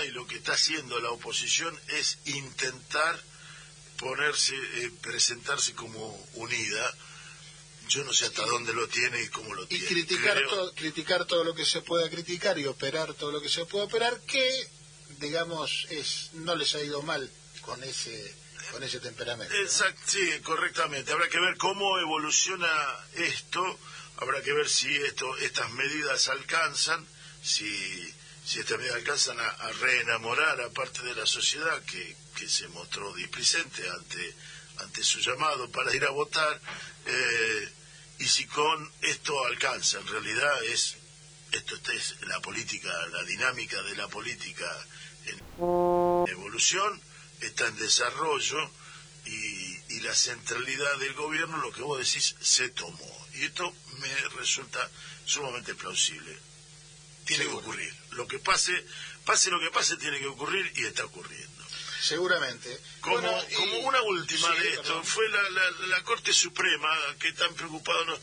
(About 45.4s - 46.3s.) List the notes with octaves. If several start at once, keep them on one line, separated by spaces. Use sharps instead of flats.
F3